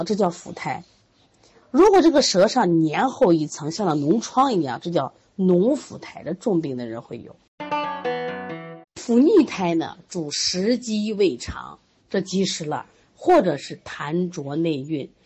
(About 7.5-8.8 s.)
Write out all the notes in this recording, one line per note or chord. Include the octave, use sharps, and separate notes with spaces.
F#2 D4
D4
F#2 C#4
E3 B3
F#2
E3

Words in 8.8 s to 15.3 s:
腐腻苔呢，主食积胃肠，这积食了，或者是痰浊内蕴。